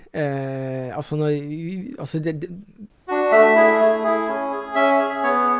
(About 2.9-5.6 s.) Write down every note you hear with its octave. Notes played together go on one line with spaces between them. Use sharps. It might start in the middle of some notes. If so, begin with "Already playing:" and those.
D4 F#4
A3 E5
E4 G#4
A3
E4 G#4
C#4
G#4
C#4 E5
G#4
B3 C#5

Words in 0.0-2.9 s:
Eh, altså når, altså det, det,